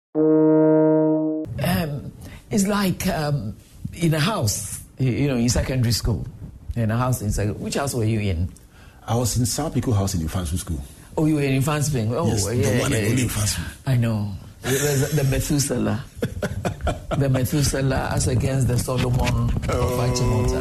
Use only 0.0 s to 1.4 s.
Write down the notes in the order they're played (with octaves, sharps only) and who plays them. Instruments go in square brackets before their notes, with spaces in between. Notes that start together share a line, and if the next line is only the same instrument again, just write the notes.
[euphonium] D#3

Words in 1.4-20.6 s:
um, it's like um, in a house, you- know, in secondary school, in a house in sec- which house were you in? I was in South Pico House in Mfantsipim School. Oh, you were in Mfantsipim. Oh, Yes, the yeah, one yeah, and only yeah. I know. The, the Methuselah. the Methuselah as against the Solomon of Achimota.